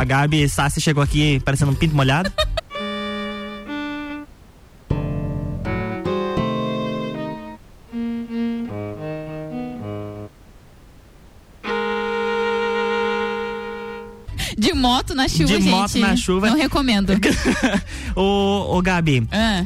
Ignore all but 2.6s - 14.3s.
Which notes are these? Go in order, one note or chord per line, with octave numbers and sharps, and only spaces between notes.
G#3 D5
D4
F1 G2 D3
A2 F#3
G3 F#4 G#4 C5
C3 D#3 A3
D#4
A#3
A#3
G#2
D#3
B3
G#2
G#3 A#4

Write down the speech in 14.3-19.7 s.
De moto na chuva, De gente. moto na chuva. Não recomendo. ô, ô, Gabi, Ah.